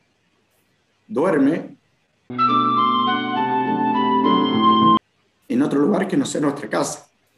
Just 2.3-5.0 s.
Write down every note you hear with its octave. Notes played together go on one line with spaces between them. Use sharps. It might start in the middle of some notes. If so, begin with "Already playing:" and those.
Already playing: B2
E6
A3 D4 D6
B2 C6
A3 D4 F#5
C3 A5
F#3 A3 D4 A5
C3 B5
F#3 A3 D4 C6
A2
E3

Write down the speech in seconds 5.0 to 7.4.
en otro lugar que no sea nuestra casa.